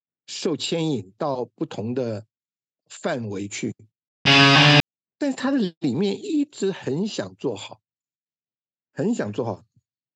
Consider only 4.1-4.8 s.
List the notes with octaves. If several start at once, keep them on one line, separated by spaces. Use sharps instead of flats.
C#3
D3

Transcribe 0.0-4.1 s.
受牵引到不同的范围去。